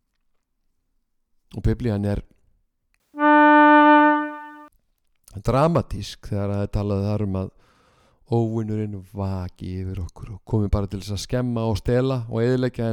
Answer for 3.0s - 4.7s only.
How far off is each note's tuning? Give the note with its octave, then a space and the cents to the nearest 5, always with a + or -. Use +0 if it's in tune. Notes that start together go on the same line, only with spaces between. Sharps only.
D4 +30